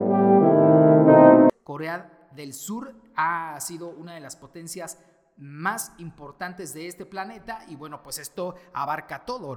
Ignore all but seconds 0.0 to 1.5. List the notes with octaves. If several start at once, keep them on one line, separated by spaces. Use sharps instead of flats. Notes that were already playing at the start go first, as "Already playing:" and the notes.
Already playing: A2 G3 B3
G4
C3 D#3 A3 C4 E4
B2 A3 C4 D#4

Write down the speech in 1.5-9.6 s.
Corea del Sur ha sido una de las potencias más importantes de este planeta y bueno, pues esto abarca todo,